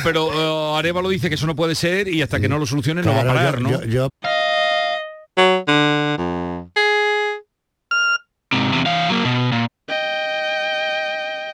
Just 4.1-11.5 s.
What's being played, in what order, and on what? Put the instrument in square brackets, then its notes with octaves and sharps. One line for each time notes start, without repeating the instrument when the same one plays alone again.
[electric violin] D#5 [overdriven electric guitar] F5
[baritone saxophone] F#3
D3
F2
G#4
[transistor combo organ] F6
[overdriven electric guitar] G#2 C3
E2 C3
E3 F5
F#3 A#3
B2
A#2
[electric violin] D#5 G5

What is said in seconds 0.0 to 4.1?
pero eh, Arevalo dice que eso no puede ser y hasta que no lo solucione no va a Claro, parar, yo, ¿no? yo- yo